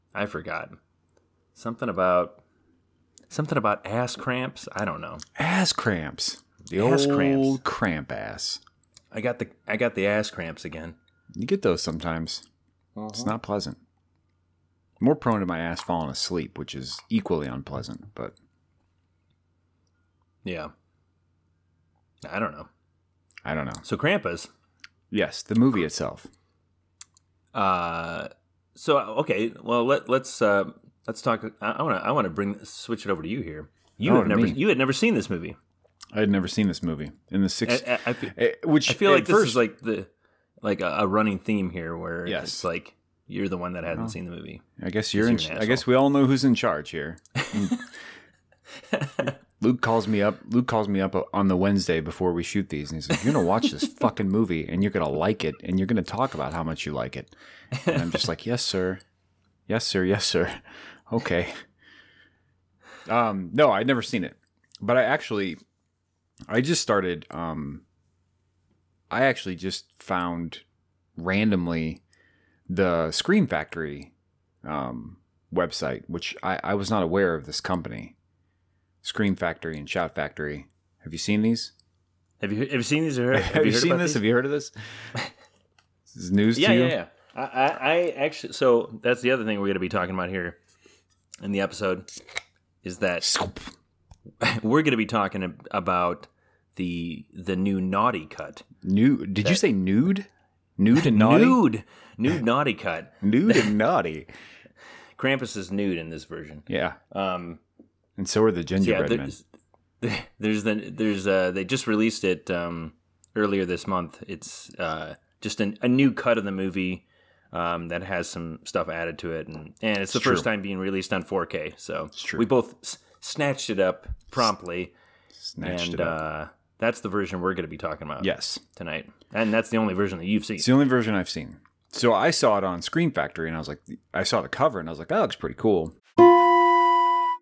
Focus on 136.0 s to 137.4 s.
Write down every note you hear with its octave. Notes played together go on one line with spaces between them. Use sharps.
F4 B5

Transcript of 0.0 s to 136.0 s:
I forgot. Something about something about ass cramps. I don't know. ass cramps. The Ass old cramps. cramp ass. I got the I got the ass cramps again. You get those sometimes. It's not pleasant. More prone to my ass falling asleep, which is equally unpleasant. But Yeah. I don't know. I don't know. So Krampus. Yes, the movie itself. Uh, so okay. Well, let let's uh, let's talk. I want to I want to bring switch it over to you here. You Oh, have never me. you had never seen this movie. I had never seen this movie in the I, six. I, I, feel, eh, which I feel like this first, is like the like a, a running theme here, where Yes. it's like you're the one that hasn't seen the movie. I guess you're. In, you're I guess we all know who's in charge here. Luke calls me up. Luke calls me up on the Wednesday before we shoot these, and he's like, "You're gonna watch this fucking movie, and you're gonna like it, and you're gonna talk about how much you like it." And I'm just like, "Yes, sir. Yes, sir. Yes, sir. Okay." Um, no, I'd never seen it, but I actually, I just started. Um, I actually just found randomly the Scream Factory um, website, which I, I was not aware of this company, Scream Factory and Shout Factory. Have you seen these? Have you have you seen these? Or have, Have, you, heard seen this? these? Have you heard of this? This is news yeah, to you. yeah, yeah. I, I, I actually. So that's the other thing we're going to be talking about here in the episode is that we're going to be talking about the the new naughty cut. Nude? Did you say nude? Nude and naughty. Nude, nude naughty cut. Nude and naughty. Krampus is nude in this version. Yeah. Um, And so are the yeah, gingerbread men. there's, there's the there's uh they just released it um earlier this month. It's uh just an, a new cut of the movie um that has some stuff added to it and and it's the true. first time being released on 4K. So we both s- snatched it up promptly Snatched and it up. uh that's the version we're going to be talking about yes. tonight. And that's the only version that you've seen. It's the only version I've seen. So I saw it on Scream Factory and I was like, I saw the cover and I was like, that looks pretty cool.